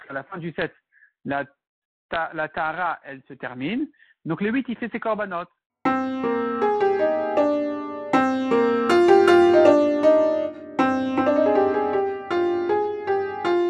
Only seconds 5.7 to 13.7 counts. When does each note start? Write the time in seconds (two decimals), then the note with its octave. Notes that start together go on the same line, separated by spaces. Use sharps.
5.85 C4
6.23 A#3
6.62 G#4
6.80 G4
6.99 D#4
7.37 D4
8.13 C4
8.51 A#3
8.89 F4
9.08 G4
9.28 F4
9.53 D#4
9.65 D4
10.03 D#4
10.79 C4
11.17 C4
11.26 D4
11.36 D#4
11.46 G#4
11.55 G4
11.74 G#4
11.93 G4
12.30 F4
12.69 G#4
13.07 G4
13.45 F4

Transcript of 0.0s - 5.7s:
qu'à la fin du 7, la, tahara, elle se termine. Donc le 8, il fait ses korbanot.